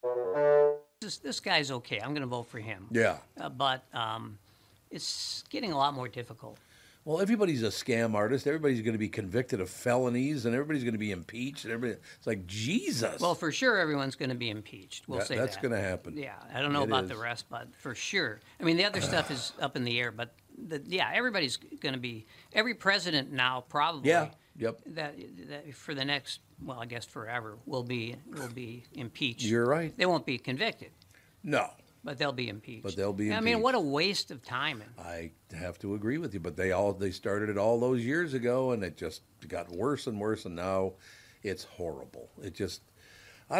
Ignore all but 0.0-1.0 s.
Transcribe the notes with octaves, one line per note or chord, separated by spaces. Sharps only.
B2
B2
F#2
D3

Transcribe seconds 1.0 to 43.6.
is this guy's okay. I'm going to vote for him. Yeah. Uh, but um, it's getting a lot more difficult. Well, everybody's a scam artist. Everybody's going to be convicted of felonies, and everybody's going to be impeached. And everybody, it's like Jesus. Well, for sure, everyone's going to be impeached. We'll That- say that's that. gonna happen. Yeah, I don't know It about the rest, but for sure. I mean, the other stuff is up in the air, but the, yeah, everybody's going to be every president now probably. Yeah, yep. That, that for the next, well, I guess forever will be will be impeached. You're right. They won't be convicted, no, but they'll be impeached. But they'll be impeached. I mean, what a waste of time. I have to agree with you. But they all they started it all those years ago, and it just got worse and worse, and now it's horrible. It just, I